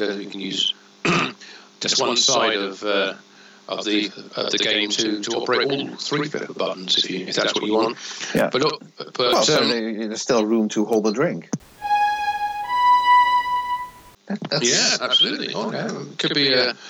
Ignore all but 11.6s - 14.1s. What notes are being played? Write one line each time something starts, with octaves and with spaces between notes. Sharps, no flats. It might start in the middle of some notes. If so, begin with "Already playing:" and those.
G#5
B5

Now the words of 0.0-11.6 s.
You can use just one side of uh, of the of the game to, to operate all three buttons if you if that's what you want. Yeah. But look, but Well, so um, there's still room to hold a drink.